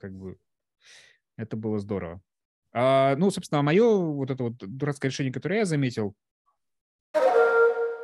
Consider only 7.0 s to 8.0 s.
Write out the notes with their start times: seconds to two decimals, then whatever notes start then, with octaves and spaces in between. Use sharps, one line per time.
7.15 D#5
7.20 C5
7.26 F#5
7.32 A#4